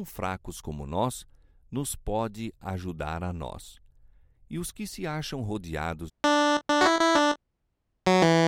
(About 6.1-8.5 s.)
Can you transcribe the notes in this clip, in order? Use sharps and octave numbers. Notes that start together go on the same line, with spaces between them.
D4
D4
F#4
E4
E4
D4
F#3
E3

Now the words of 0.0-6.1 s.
fracos como nós, nos pode ajudar a nós. E os que se acham rodeados